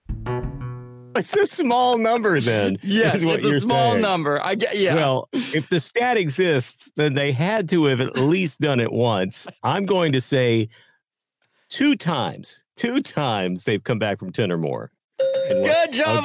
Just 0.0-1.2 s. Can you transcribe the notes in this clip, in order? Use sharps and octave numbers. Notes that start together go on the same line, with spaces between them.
A2
B2
C#3
B2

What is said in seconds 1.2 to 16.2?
it's a small number then. Yes, it's a small saying. number. I get yeah. Well, if the stat exists, then they had to have at least done it once. I'm going to say two times. Two times they've come back from 10 or more. Good job,